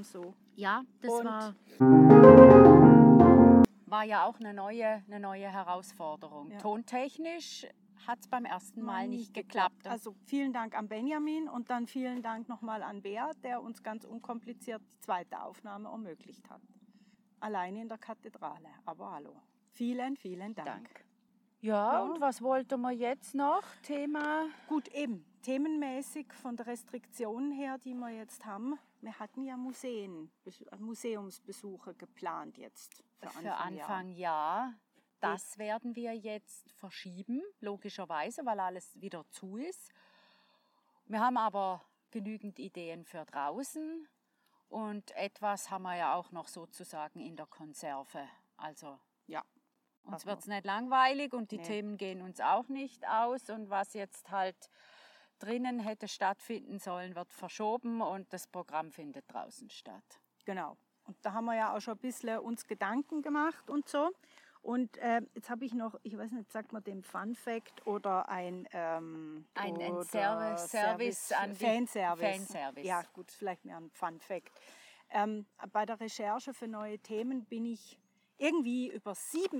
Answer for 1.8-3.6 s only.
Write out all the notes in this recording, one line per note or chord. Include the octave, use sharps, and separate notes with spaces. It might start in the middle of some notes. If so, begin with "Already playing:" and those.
Already playing: C3
D#3
A#3 G#4
F2 C5
C5
C3 G#4
D#3 F4
A#3
C3
F2 F4
A#3